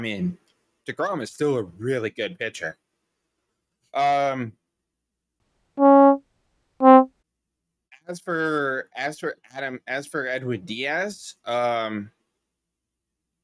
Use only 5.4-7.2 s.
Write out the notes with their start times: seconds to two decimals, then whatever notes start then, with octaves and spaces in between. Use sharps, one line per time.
5.80 C#4
6.83 C4